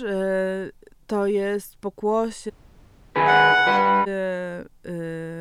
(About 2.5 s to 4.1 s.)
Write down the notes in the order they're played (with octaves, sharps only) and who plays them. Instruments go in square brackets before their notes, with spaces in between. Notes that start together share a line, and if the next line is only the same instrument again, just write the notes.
[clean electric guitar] D#3 G#4 B4
[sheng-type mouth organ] F#5
[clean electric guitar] G3 B4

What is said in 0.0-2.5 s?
e, to jest pokłosie